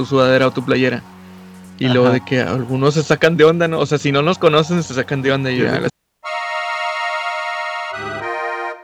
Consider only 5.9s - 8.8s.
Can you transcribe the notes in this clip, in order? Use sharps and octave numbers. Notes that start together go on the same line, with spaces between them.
D#5 F5 A#5 C#6 E6 F6
D2 G#2 G4 E5 D#6 F#6
F4 A#4 D#5 G5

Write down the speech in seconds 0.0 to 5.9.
sudadera o tu playera. Y luego de que algunos se sacan de onda, ¿no? O sea, si no nos conocen, se sacan de onda y yo ya la